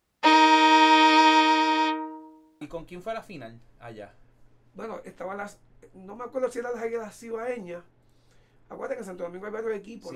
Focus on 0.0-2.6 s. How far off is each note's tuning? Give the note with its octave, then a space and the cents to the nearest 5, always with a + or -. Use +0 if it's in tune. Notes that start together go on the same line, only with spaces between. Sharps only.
D#4 +15 A#4 +0